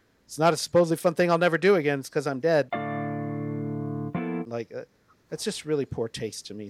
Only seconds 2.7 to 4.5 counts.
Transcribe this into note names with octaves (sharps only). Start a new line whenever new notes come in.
A2 D3 A3 E4 D5 F5
F3 A#3 B3 E4 A4